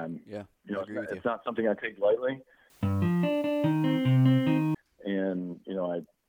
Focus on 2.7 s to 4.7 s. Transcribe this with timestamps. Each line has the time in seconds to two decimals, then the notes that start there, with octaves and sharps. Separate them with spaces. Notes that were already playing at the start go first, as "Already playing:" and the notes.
2.83 G2
3.02 F3
3.23 D4
3.44 D4
3.64 D#3
3.84 C4
4.05 C3
4.26 C4
4.47 D#3